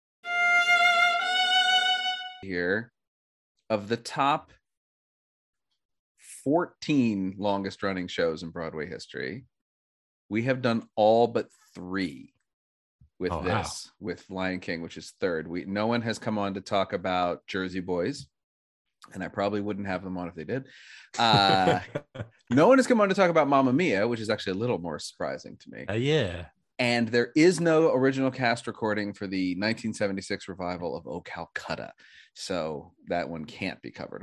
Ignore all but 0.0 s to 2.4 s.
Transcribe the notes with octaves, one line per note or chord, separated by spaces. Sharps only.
F5
F#5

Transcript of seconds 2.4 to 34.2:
here. Of the top 14 longest running shows in Broadway history, we have done all but three with Oh, wow. this with Lion King, which is third. We no one has come on to talk about Jersey Boys, and I probably wouldn't have them on if they did. Uh, no one has come on to talk about Mamma Mia, which is actually a little more surprising to me. Uh, yeah. And there is no original cast recording for the 1976 revival of O Calcutta, so that one can't be covered,